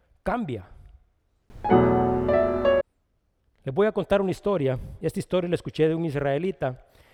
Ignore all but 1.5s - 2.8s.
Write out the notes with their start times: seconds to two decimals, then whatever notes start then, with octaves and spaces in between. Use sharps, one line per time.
1.64 G#5
1.69 E2 B2 F#3 A3 F#5
2.28 D5
2.33 E5
2.65 C#5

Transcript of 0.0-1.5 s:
cambia.